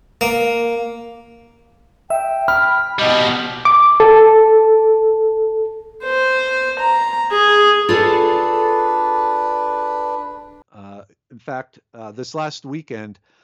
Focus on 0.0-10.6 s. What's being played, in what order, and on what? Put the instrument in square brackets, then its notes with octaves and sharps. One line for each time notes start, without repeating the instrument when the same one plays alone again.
[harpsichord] A#3
[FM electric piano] E5 [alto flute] G5
[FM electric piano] B5 [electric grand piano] F6
[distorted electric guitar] B2 G3 [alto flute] D#5
[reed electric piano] D6
A4
[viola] C5
A#5
G#4
[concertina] D4 B4 [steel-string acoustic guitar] F4 G#4 A4